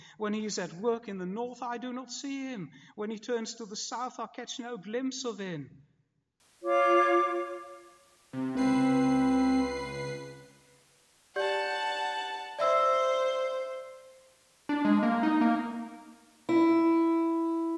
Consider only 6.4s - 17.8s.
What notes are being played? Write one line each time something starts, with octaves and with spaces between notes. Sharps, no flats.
F4 C#5 D6
C3
C#2 C4 B4 C7
G4 D5 F#5 A5 G6
C5 D5 E5 E6
D4
G#3
A#3
D#4
A#3
E4